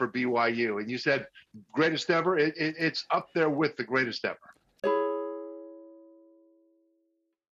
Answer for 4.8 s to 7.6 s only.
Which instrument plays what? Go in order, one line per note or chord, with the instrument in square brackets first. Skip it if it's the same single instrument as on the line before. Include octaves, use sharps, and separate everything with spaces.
[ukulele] E4 G#4 C#5